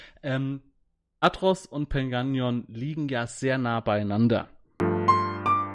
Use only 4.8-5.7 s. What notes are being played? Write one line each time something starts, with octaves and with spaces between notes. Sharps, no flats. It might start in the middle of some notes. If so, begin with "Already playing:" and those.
Already playing: G2 F3 A3
C6
D6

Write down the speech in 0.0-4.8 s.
Ähm, Atros und Penganion liegen ja sehr nah beieinander,